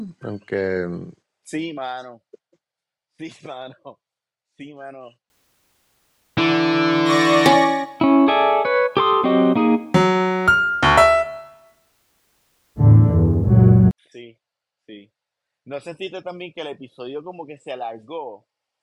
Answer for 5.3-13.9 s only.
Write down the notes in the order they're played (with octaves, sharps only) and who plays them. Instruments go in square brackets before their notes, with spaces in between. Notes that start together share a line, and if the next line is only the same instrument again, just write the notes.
[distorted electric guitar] D3 [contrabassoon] E3
[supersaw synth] D5 C#6 A#6
[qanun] C#4
[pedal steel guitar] C#4 E4
G#4 A4 D5 E5 G#5
B4 C#5
G4 A4 C6 D#6
F#3 C4 F#4 G4 D#5
A#3 D#4 G#4
[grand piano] F#3
F6
D2
E5
[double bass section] E2 A2 D3
E2 G2
C#2 F#2 A#2 F#3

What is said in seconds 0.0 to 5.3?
aunque Sí, mano. Sí, mano. Sí, mano.